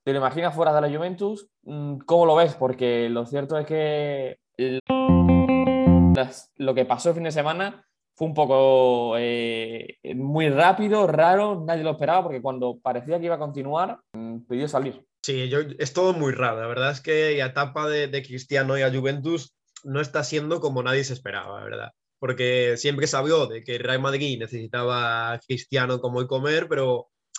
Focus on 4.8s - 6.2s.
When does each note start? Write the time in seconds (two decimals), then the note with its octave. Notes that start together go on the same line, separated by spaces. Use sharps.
4.90 C4
5.09 F2
5.29 C4
5.49 C4
5.67 C4
5.87 F2